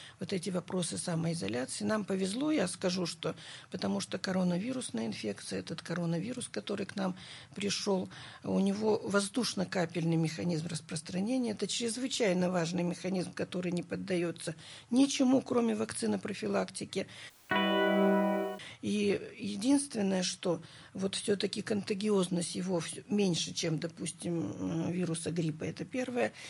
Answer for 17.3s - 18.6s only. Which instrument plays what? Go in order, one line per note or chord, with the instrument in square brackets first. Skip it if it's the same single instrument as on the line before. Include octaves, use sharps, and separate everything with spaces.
[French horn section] G3 D#5 [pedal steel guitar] E4 [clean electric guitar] F#4 B4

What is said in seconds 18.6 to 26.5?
И единственное, что вот все-таки контагиозность его меньше, чем, допустим, вируса гриппа, это первое.